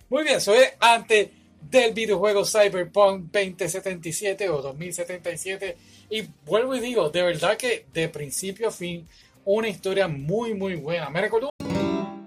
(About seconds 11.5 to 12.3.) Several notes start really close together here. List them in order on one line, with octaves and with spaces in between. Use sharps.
C#4 B4 F#3 G3 E4